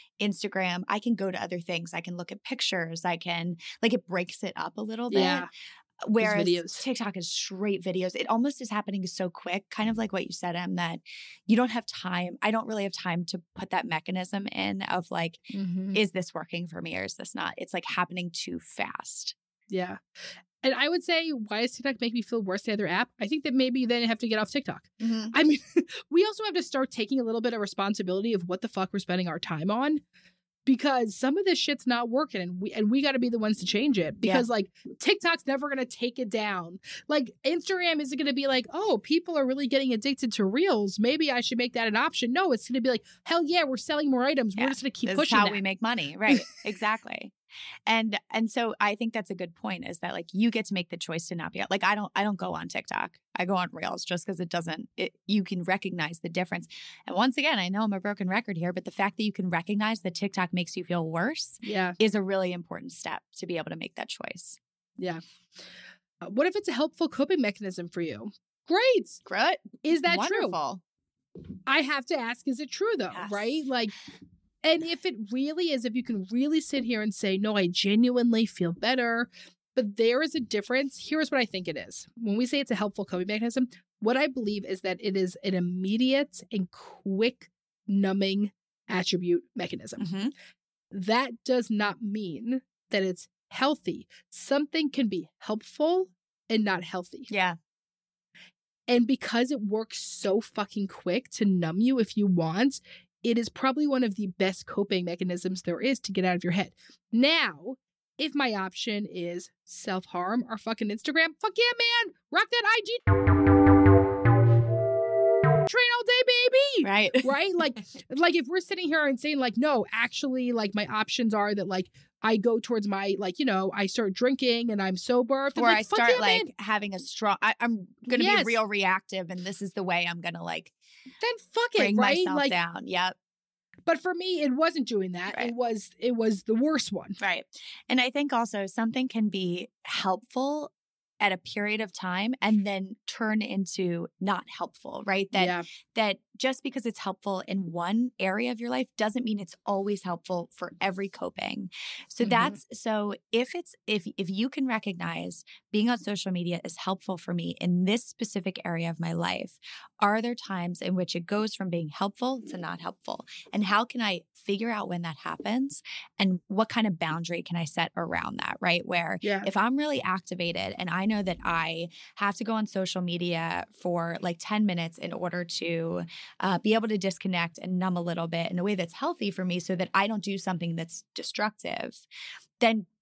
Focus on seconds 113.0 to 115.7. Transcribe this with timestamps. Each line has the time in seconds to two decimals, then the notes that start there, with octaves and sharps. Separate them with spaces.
113.07 G2 D4 G4 B4
113.27 F#2
113.47 F#2
113.66 F#2
113.86 G2
114.25 A#2
114.65 G4 A#4 E5
115.43 D3